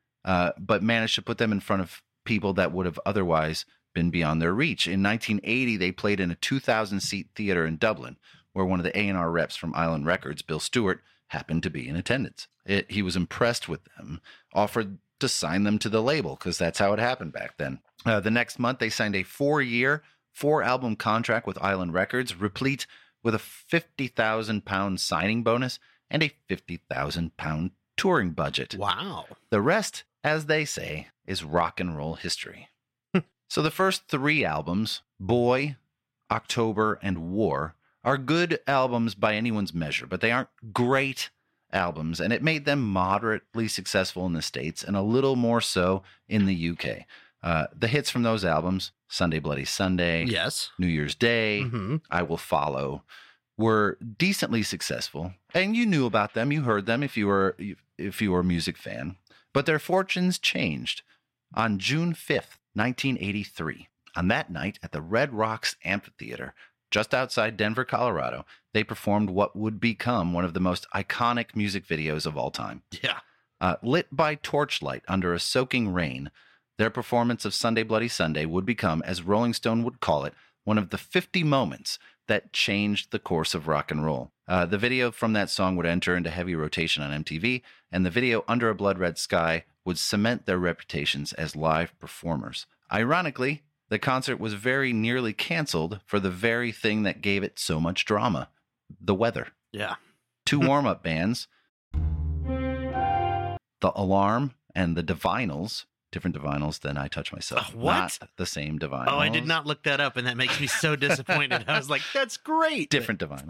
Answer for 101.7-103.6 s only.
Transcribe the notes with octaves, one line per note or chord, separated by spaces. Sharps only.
D#2 C#3
C4
G2 F4 G5